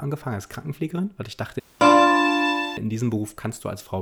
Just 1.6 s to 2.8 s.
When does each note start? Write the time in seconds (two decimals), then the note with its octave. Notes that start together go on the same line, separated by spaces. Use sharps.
1.81 D4 F4 D5 A5 B5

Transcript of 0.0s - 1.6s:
angefangen als Krankenpflegerin, weil ich dachte,